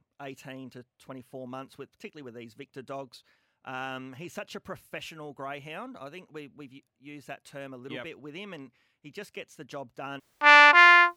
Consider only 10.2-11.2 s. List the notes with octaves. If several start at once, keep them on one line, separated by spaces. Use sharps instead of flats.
D4
F4